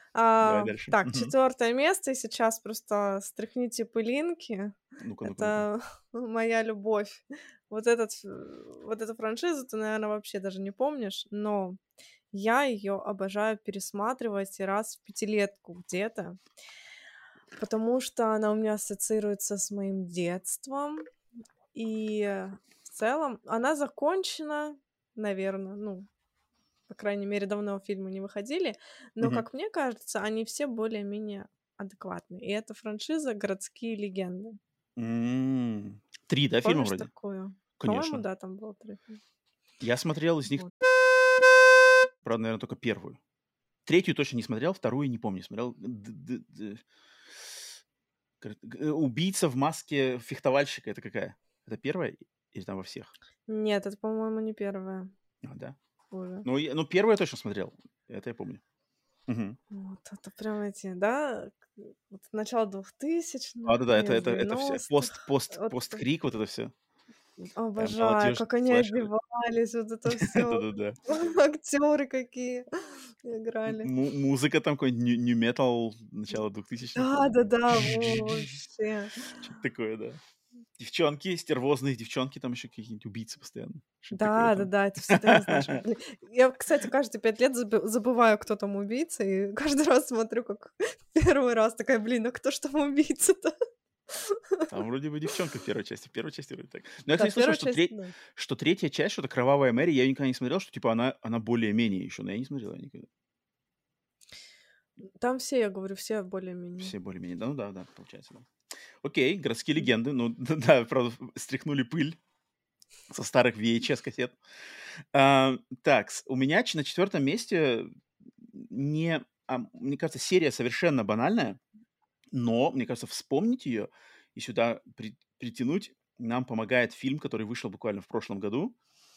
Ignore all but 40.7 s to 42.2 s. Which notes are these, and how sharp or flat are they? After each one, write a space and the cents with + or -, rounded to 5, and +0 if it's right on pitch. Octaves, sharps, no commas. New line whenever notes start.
C5 -35
C5 -30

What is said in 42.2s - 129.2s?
правда, наверное, только первую. Третью точно не смотрел, вторую не помню. Смотрел г- Убийца в маске фехтовальщика, это какая? Это первая или там во всех? Нет, это, по-моему, не первая А, да. уже. Ну, я- ну, первую я точно смотрел. Это я помню. Мгм. Вот это прям эти, да, вот начало 2000 А, да, да, это, это, это все. 90-х. Пост, пост, Вот пост-крик, вот это все. Обожаю, молодежь как они слэшеры. одевались, вот это все. Да-да-да. Актеры какие играли. М- Музыка там какой-нибудь нью метал начала 2000 Да, да, да, во, вообще. Что-то такое, да. Девчонки, стервозные девчонки, там еще какие-нибудь убийцы постоянно. Что-то Да, да, да, это всегда, знаешь. Я, кстати, каждые пять лет забы- забываю, кто там убийца, и каждый раз смотрю, как первый раз такая, блин, а кто ж там убийца-то? Там вроде бы девчонка в первой части. В первой части вроде так. Но я, кстати, слышал, что, треть- что третья часть, что-то Кровавая Мэри, я никогда не смотрел, что типа она, она более-менее еще, но я не смотрел ее никогда. Там все, я говорю, все более-менее. Все более-менее. Да, ну да, да, получается, да. Окей, городские легенды. Ну, да, правда, стряхнули пыль со старых VHS-кассет. А, так, у меня на четвертом месте не... а, мне кажется, серия совершенно банальная, но, мне кажется, вспомнить ее и сюда при- притянуть нам помогает фильм, который вышел буквально в прошлом году.